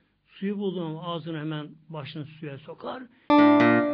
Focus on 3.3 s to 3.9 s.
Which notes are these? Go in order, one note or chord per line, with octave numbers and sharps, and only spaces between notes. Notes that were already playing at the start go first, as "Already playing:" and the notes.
Already playing: D4
A2
A#2